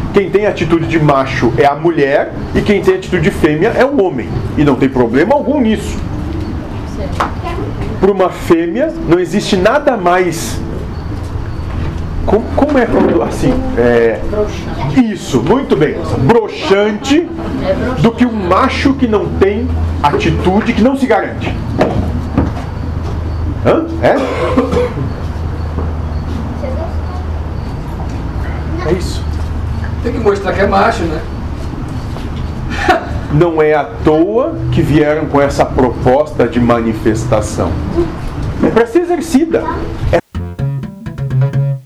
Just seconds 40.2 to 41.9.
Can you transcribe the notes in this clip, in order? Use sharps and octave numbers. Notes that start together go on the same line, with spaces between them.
F2
C#3
G3
E3
C#3
C3
C#3
C#3